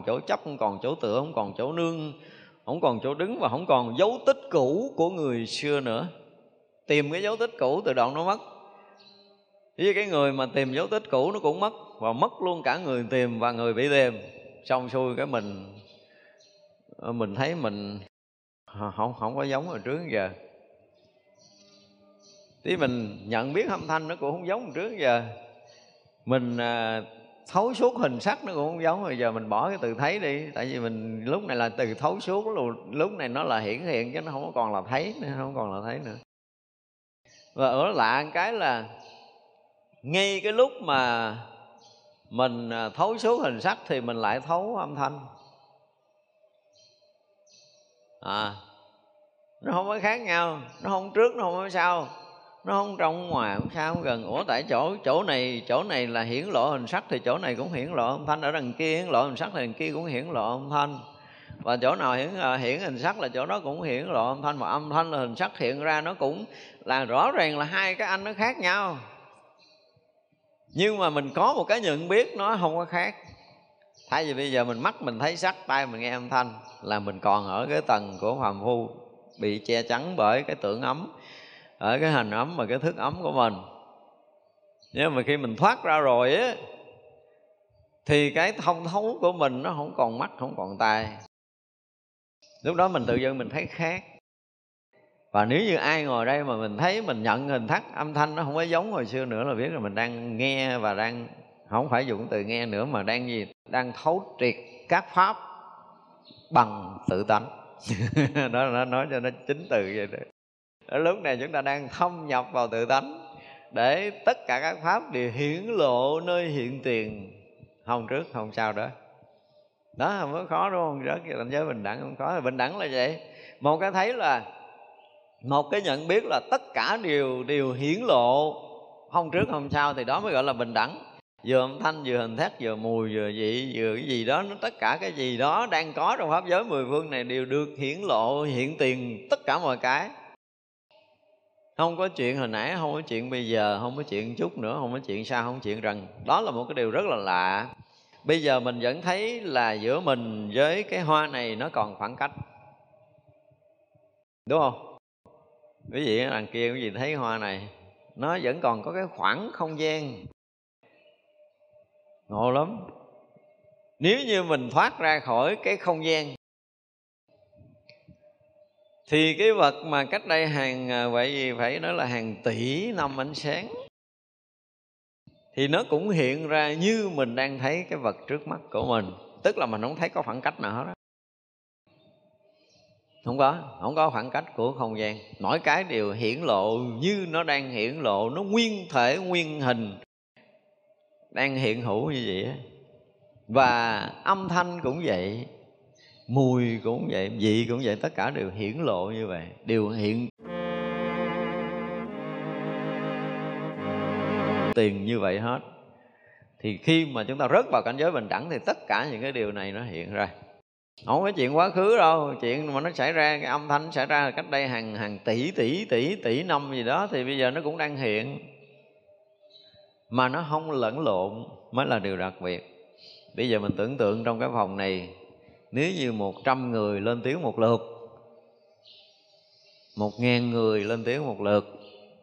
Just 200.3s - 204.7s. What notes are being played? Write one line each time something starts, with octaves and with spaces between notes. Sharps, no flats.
D#2 D3 F3
D#3 G#3 C4
G2 D#3 G#3 C4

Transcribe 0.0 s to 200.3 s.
chỗ chấp, không còn chỗ tựa, không còn chỗ nương, không còn chỗ đứng và không còn dấu tích cũ của người xưa nữa. Tìm cái dấu tích cũ tự động nó mất. Với cái người mà tìm dấu tích cũ nó cũng mất và mất luôn cả người tìm và người bị tìm. Xong xuôi cái mình ờ, mình thấy mình không không có giống hồi trước giờ. Tí mình nhận biết âm thanh nó cũng không giống hồi trước giờ mình à, thấu suốt hình sắc nó cũng không giống rồi giờ mình bỏ cái từ thấy đi. Tại vì mình lúc này là từ thấu suốt lúc này nó là hiển hiện chứ nó không còn là thấy nữa không còn là thấy nữa. Và ở lạ cái là ngay cái lúc mà mình à, thấu suốt hình sắc thì mình lại thấu âm thanh. À nó không có khác nhau nó không trước nó không có sau nó không trong ngoài không sao, không gần. Ủa, tại chỗ chỗ này chỗ này là hiển lộ hình sắc thì chỗ này cũng hiển lộ âm thanh, ở đằng kia hiển lộ hình sắc thì đằng kia cũng hiển lộ âm thanh. Và chỗ nào hiển ờ, hiển hình sắc là chỗ đó cũng hiển lộ âm thanh, mà âm thanh là hình sắc hiện ra nó cũng là rõ ràng là hai cái anh nó khác nhau. Nhưng mà mình có một cái nhận biết nó không có khác. Thay vì bây giờ mình mắt mình thấy sắc tay mình nghe âm thanh, là mình còn ở cái tầng của phàm phu bị che chắn bởi cái tưởng ấm ở cái hành ấm và cái thức ấm của mình. Nhưng mà khi mình thoát ra rồi á, thì cái thông thấu của mình nó không còn mắt, không còn tai. Lúc đó mình tự dưng mình thấy khác. Và nếu như ai ngồi đây mà mình thấy, mình nhận hình thắt, âm thanh nó không có giống hồi xưa nữa là biết là mình đang nghe và đang, không phải dùng từ nghe nữa mà đang gì? Đang thấu triệt các pháp bằng tự tánh. Đó, nó nói cho nó chính từ vậy đấy ở lúc này chúng ta đang thâm nhập vào tự tánh để tất cả các pháp đều hiển lộ nơi hiện tiền. Không trước không sau đó. Đó, không có khó, đúng không? Rất cảnh giới bình đẳng không khó bình đẳng là vậy. Một cái thấy là, một cái nhận biết là tất cả đều đều hiển lộ. Không trước không sau thì đó mới gọi là bình đẳng. Vừa âm thanh, vừa hình thét vừa mùi, vừa vị, vừa cái gì đó, nó tất cả cái gì đó đang có trong pháp giới mười phương này đều được hiển lộ, hiện tiền tất cả mọi cái không có chuyện hồi nãy, không có chuyện bây giờ, không có chuyện chút nữa, không có chuyện sao không có chuyện rằng đó là một cái điều rất là lạ. Bây giờ mình vẫn thấy là giữa mình với cái hoa này nó còn khoảng cách. Đúng không? Quý vị đằng kia quý vị thấy hoa này, nó vẫn còn có cái khoảng không gian. Ngộ lắm. Nếu như mình thoát ra khỏi cái không gian thì cái vật mà cách đây hàng à, vậy gì phải nói là hàng tỷ năm ánh sáng. Thì nó cũng hiện ra như mình đang thấy cái vật trước mắt của mình. Tức là mình không thấy có khoảng cách nào hết đó không có không có khoảng cách của không gian. Mỗi cái đều hiển lộ như nó đang hiển lộ. Nó nguyên thể, nguyên hình đang hiện hữu như vậy và âm thanh cũng vậy mùi cũng vậy, vị cũng vậy, tất cả đều hiển lộ như vậy, đều hiện